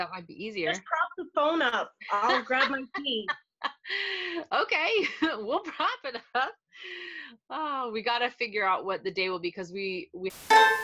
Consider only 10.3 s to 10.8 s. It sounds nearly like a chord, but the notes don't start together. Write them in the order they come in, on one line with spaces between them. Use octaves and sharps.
A4 A5 C5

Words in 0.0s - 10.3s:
that might be easier Just prop the phone up. I'll grab my key. okay we'll prop it up oh we got to figure out what the day will be because we we